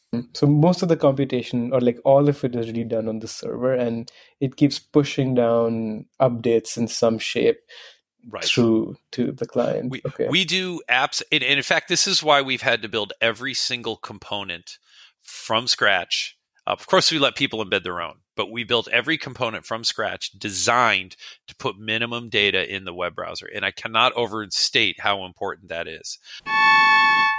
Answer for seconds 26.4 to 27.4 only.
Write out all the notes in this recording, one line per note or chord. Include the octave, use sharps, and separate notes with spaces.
A5 C#6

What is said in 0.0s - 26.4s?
So most of the computation, or like all of it, is really done on the server, and it keeps pushing down updates in some shape right. through to the client. We, okay. we do apps, and in fact, this is why we've had to build every single component from scratch. Uh, of course, we let people embed their own, but we built every component from scratch designed to put minimum data in the web browser. And I cannot overstate how important that is.